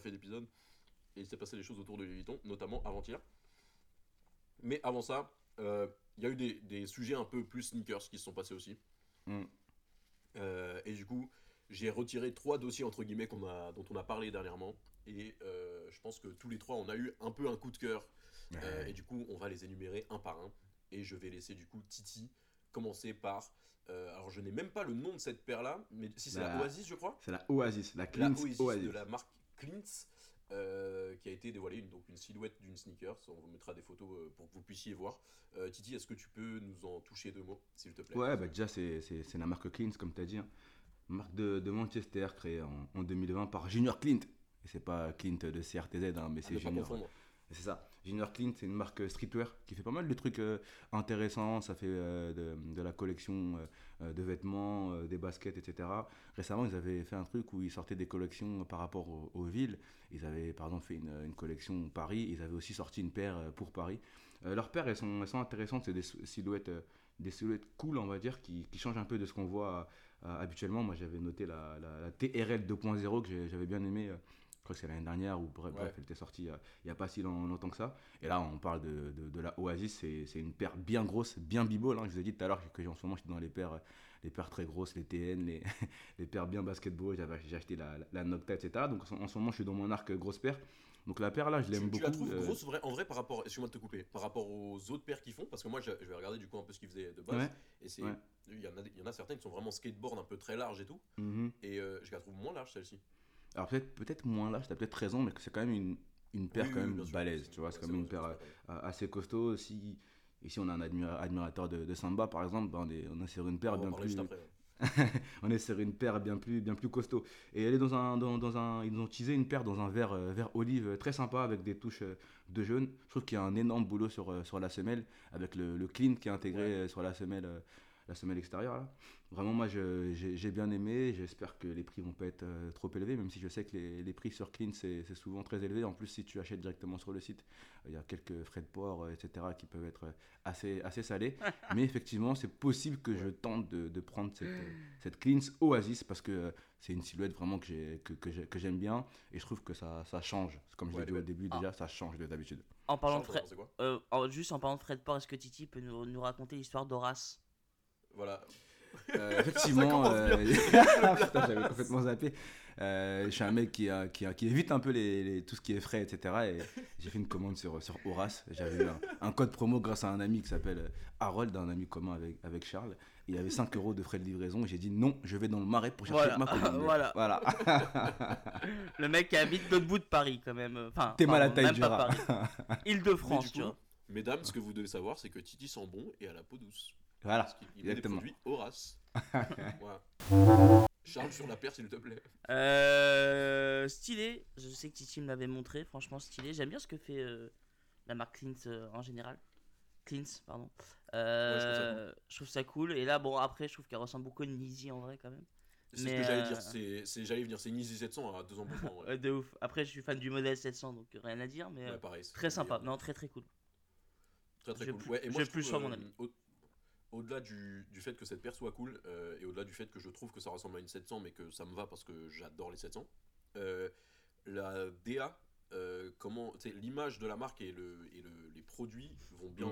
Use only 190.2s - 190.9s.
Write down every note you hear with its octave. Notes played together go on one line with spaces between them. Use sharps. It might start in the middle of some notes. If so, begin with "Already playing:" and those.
G2
A2
G2
A2